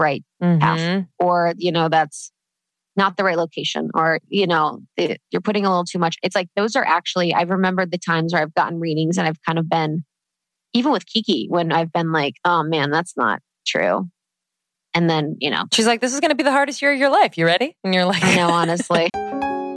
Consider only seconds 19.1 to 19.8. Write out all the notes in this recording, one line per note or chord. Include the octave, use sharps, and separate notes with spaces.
G#3 G5
C#4
G#5
F#4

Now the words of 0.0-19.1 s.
right Half. Mhm. or you know that's not the right location or you know it, you're putting a little too much it's like those are actually i've remembered the times where i've gotten readings and i've kind of been even with kiki when i've been like oh man that's not true And then, you know, She's like, this is going to be the hardest year of your life. You ready? And you're like, I know, honestly,